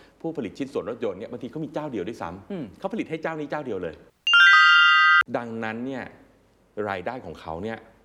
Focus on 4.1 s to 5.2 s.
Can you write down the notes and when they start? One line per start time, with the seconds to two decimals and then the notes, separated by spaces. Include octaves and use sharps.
4.27 F7
4.33 F6
4.40 G6
4.47 B6
4.53 D#6